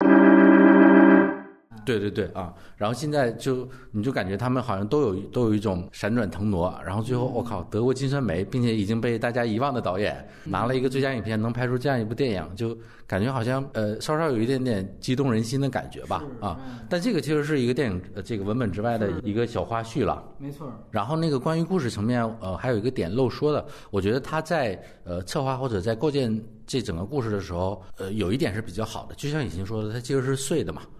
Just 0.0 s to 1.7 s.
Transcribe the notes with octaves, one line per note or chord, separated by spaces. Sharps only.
G3 C#4 D#4 E4 G4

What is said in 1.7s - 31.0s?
对对对啊，然后现在就你就感觉他们好像都有都有一种闪转腾挪，然后最后我靠得过金酸梅，并且已经被大家遗忘的导演拿了一个最佳影片，能拍出这样一部电影，就感觉好像呃稍稍有一点点激动人心的感觉吧啊。但这个其实是一个电影呃这个文本之外的一个小花絮了。没错儿，然后那个关于故事层面，呃，还有一个点漏说的，我觉得他在呃策划或者在构建这整个故事的时候，呃，有一点是比较好的，就像已经说的，它其实是碎的嘛，